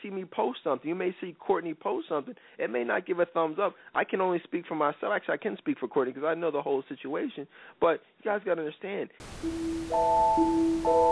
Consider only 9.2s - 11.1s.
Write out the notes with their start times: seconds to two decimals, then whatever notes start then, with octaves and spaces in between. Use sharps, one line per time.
9.43 E4
9.90 B4 E5 A5
10.37 E4
10.85 B4 E5 A5